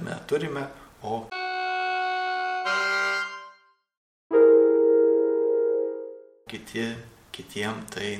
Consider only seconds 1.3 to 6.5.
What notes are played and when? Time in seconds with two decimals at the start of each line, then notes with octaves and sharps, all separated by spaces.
1.32 F#4
2.65 G3 C6 F6 G6
4.31 E4 G4 G#4 A#4 C5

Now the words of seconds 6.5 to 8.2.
kiti, kitiem tai,